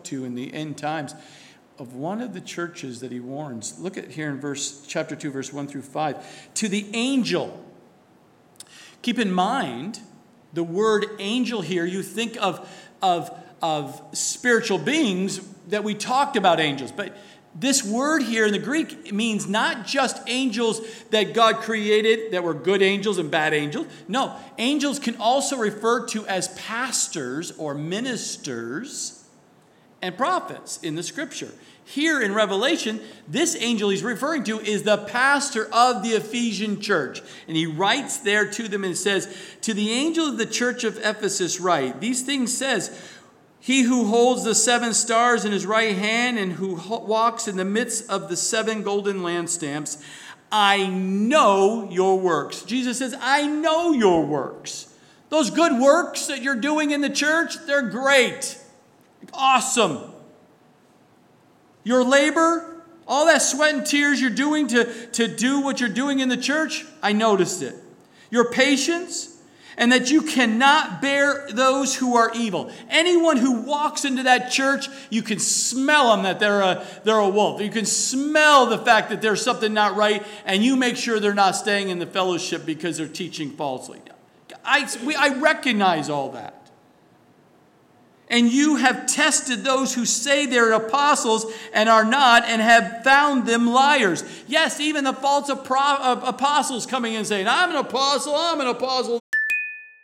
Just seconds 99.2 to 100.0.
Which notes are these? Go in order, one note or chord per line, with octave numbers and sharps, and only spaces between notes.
A6
D#7